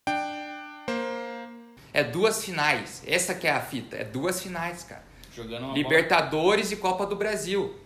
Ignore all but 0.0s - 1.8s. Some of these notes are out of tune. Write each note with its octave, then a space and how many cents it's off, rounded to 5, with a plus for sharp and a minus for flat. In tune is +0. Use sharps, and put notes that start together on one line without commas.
D4 +20 G5 +0
A#3 +10 C5 +10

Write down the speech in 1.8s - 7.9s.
É duas finais. Essa que é a fita. É duas finais, cara. Jogando Libertadores bola. e Copa do Brasil.